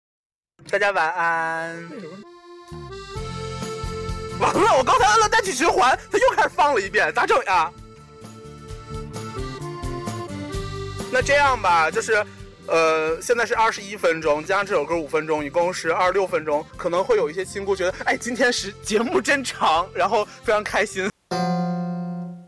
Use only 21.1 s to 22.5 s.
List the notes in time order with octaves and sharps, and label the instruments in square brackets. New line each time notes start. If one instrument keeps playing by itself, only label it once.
[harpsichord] F3 F#3